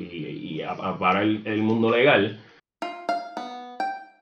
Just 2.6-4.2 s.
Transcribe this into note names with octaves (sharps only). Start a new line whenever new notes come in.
F4
F5
B3
G5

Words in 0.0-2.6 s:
y a- a- para el, el mundo legal,